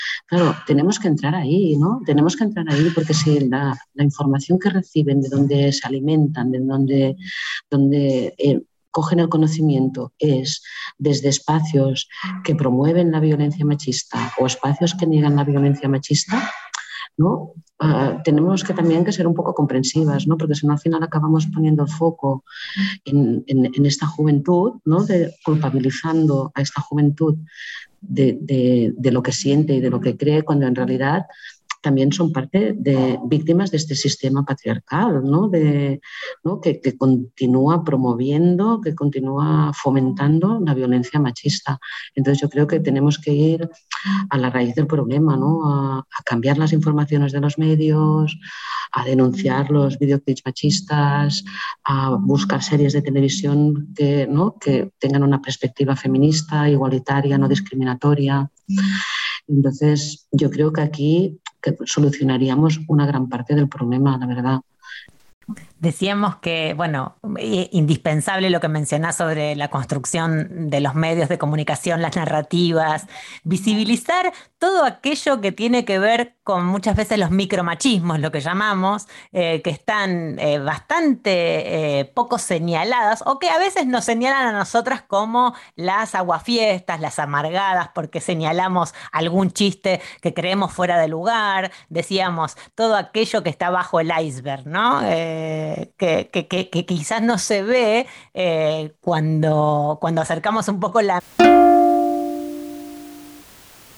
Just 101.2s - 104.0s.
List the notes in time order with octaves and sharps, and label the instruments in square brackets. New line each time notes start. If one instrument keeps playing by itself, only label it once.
[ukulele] D4 F4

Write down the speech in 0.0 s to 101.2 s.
Claro, tenemos que entrar ahí, ¿no? Tenemos que entrar ahí porque si la, la información que reciben, de dónde se alimentan, de dónde, dónde eh, cogen el conocimiento es desde espacios que promueven la violencia machista o espacios que niegan la violencia machista, ¿no? Uh, tenemos que también que ser un poco comprensivas, ¿no? porque si no al final acabamos poniendo el foco en, en, esta juventud, ¿no? de, culpabilizando a esta juventud de, de, lo que siente y de lo que cree, cuando en realidad también son parte de víctimas de este sistema patriarcal, ¿no? De, ¿no? Que, que, continúa promoviendo, que continúa fomentando la violencia machista. Entonces yo creo que tenemos que ir a la raíz del problema, ¿no? A, a cambiar las informaciones de los medios, a denunciar los videoclips machistas, a buscar series de televisión que, ¿no? que tengan una perspectiva feminista, igualitaria, no discriminatoria. Entonces, yo creo que aquí que solucionaríamos una gran parte del problema, la verdad. Decíamos que, bueno, indispensable lo que mencionás sobre la construcción de los medios de comunicación, las narrativas, visibilizar todo aquello que tiene que ver con muchas veces los micromachismos, lo que llamamos, eh, que están eh, bastante eh, poco señaladas o que a veces nos señalan a nosotras como las aguafiestas, las amargadas, porque señalamos algún chiste que creemos fuera de lugar, decíamos todo aquello que está bajo el iceberg, ¿no? Que, que, que, que, quizás no se ve eh, cuando, cuando acercamos un poco la